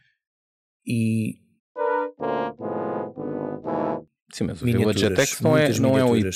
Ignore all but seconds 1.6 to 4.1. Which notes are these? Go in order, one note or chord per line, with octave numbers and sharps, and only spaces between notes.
D4 A#4 B4
D2 A#2 A3 A#3 C#4 C5
A2 C3 D#3 F3 G#3 B3
G#1 D3 B3
D#2 G#2 B2 E3 G#3 A3